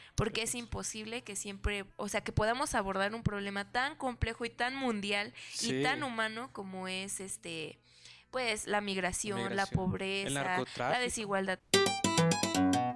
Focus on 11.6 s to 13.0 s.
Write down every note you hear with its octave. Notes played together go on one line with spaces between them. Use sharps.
G4
G5
E4
E3
G#5
E4
F#2
B2